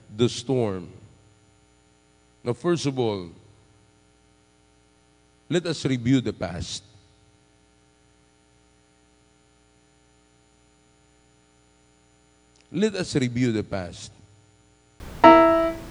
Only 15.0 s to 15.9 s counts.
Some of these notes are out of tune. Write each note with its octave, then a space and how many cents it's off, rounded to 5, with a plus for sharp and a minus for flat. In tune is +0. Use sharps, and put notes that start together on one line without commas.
E4 +0 A#5 +0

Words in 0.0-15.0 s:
the storm. Now, first of all, let us review the past. Let us review the past.